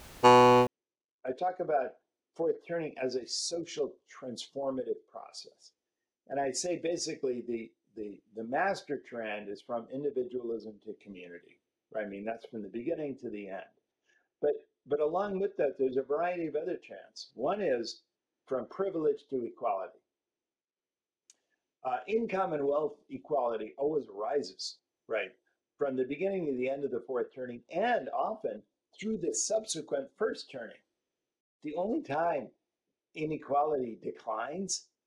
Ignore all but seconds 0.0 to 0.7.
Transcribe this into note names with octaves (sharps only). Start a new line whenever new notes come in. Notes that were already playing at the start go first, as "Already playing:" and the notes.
B2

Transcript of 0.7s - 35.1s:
I talk about fourth turning as a social transformative process. And I say basically the, the, the master trend is from individualism to community. Right? I mean, that's from the beginning to the end. But, but along with that, there's a variety of other trends. One is from privilege to equality. Uh, income and wealth equality always rises, right? From the beginning to the end of the fourth turning, and often through the subsequent first turning. The only time inequality declines,